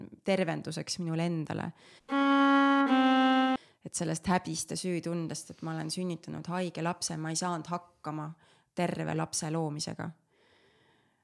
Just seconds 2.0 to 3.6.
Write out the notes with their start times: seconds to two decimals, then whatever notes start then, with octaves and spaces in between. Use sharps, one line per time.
2.11 C#4
2.88 C4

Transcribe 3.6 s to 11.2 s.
Et sellest häbist ja süütundest, et ma olen sünnitanud haige lapse, ma ei saanud hakkama terve lapse loomisega